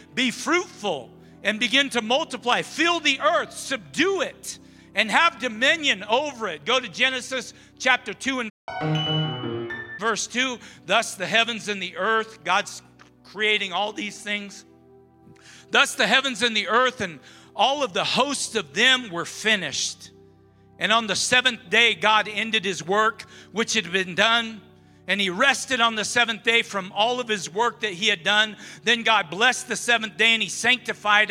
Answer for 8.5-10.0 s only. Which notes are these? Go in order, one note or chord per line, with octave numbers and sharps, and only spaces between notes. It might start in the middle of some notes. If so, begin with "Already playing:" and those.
F#5
D#3
F#7
D#3
B2
A#2
A6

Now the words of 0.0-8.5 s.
Be fruitful and begin to multiply, fill the earth, subdue it and have dominion over it. Go to Genesis chapter 2 and